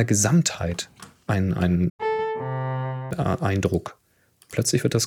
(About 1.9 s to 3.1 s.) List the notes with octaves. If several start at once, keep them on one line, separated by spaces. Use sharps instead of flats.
A4
C3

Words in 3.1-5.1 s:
äh, Eindruck. Plötzlich wird das